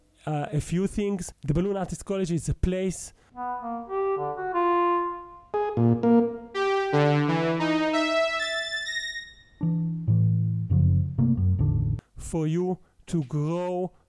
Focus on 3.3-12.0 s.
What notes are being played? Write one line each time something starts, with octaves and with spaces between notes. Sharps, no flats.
B3
A#3
G4
D3
F#4
F4
G#4
A#2
A#3
G4
D3
E3
D#4
E5
A6
A#6
E3 D4
A2 E3
F1 F#2 C#3 F3
G1 C3 A3 A#3
F#2
A1 E2 D3 D4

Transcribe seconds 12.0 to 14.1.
for you to grow